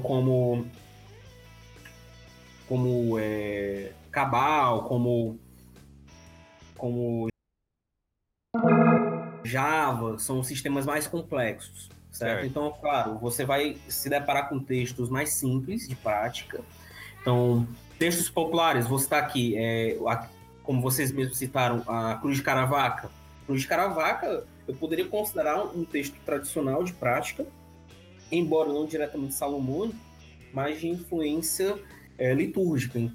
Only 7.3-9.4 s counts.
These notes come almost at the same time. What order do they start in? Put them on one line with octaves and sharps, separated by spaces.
A#3 A3 E3 G#4